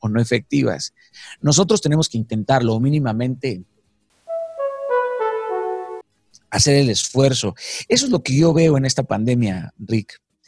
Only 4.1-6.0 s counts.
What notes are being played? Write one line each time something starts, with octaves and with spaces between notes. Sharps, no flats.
E5
C#5
B4
A4
F#4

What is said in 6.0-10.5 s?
hacer el esfuerzo. Eso es lo que yo veo en esta pandemia, Rick,